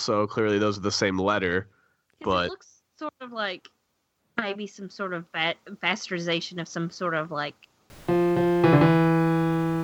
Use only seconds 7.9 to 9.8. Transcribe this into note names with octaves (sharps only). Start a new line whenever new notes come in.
F3
F3
E3
D3
E3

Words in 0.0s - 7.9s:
so clearly those are the same letter. 'Cause But- it looks sort of like maybe some sort of va- bastardization of some sort of like